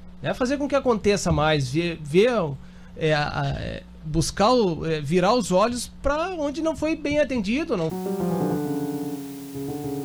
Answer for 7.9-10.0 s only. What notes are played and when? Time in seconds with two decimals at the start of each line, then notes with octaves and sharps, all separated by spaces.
7.91 F#3
8.06 G3
8.20 F3
8.30 E3
8.40 D3
8.50 D3
8.65 C#3
9.55 C#3
9.68 D3
9.84 C#3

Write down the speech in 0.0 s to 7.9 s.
né? Fazer com que aconteça mais, ver, ver é, é, buscar o- é, virar os olhos para onde não foi bem atendido, não